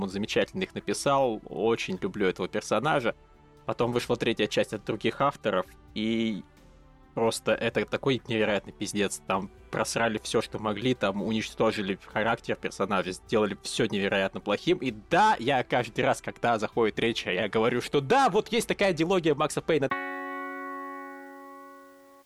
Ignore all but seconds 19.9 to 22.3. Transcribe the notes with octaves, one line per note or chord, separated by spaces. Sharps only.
C#4 F#4